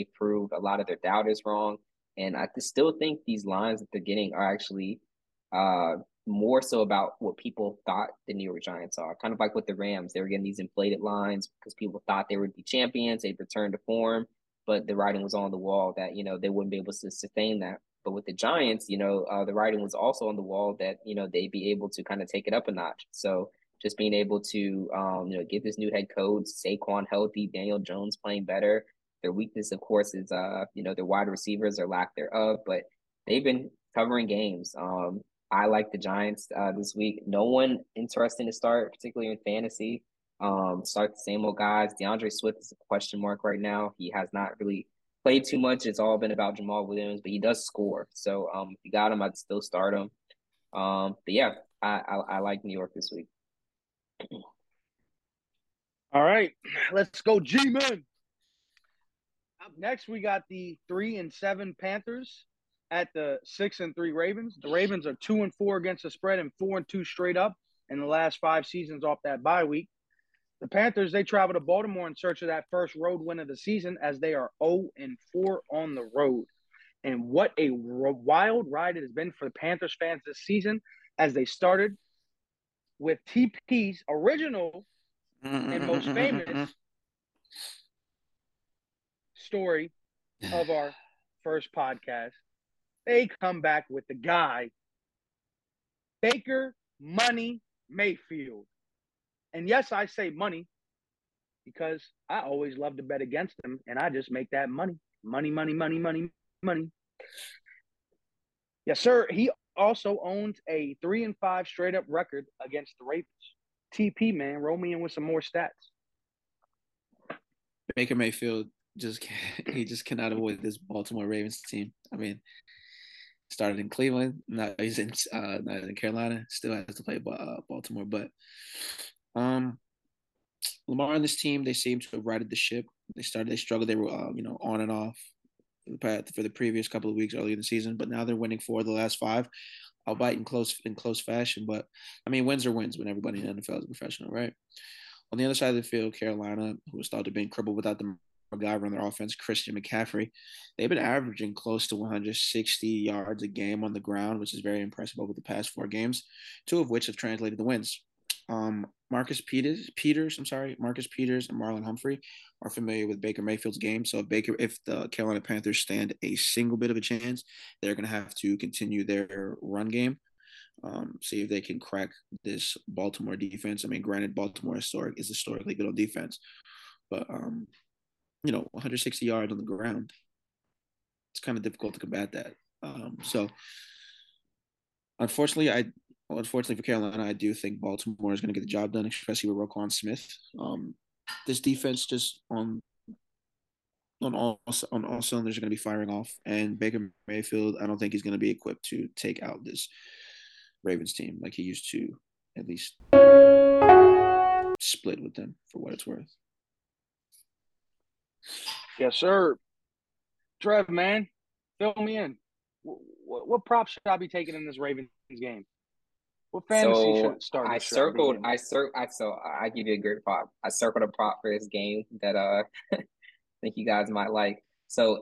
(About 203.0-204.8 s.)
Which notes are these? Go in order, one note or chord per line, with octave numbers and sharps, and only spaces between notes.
C#4
G#4
F#4